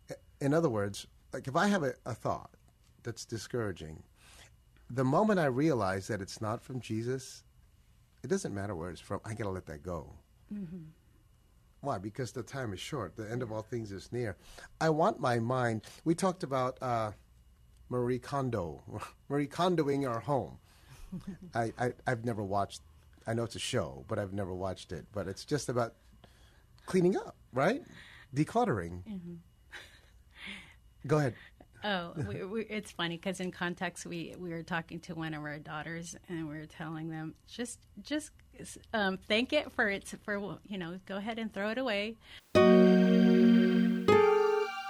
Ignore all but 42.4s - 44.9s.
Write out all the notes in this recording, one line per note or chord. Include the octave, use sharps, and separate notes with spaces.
F#3 A#3 F#4 D#5 G6
G#4 A4 G5 D6 F6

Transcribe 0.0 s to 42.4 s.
In other words, like if I have a, a thought that's discouraging, the moment I realize that it's not from Jesus, it doesn't matter where it's from. I gotta let that go. Why? Because the time is short. The end of all things is near. I want my mind. We talked about uh, Marie Kondo, Marie Kondoing our home. I, I I've never watched. I know it's a show, but I've never watched it. But it's just about cleaning up, right? Decluttering. Go ahead. Oh, we, we, it's funny because in context, we we were talking to one of our daughters, and we were telling them just just um, thank it for its for you know go ahead and throw it away,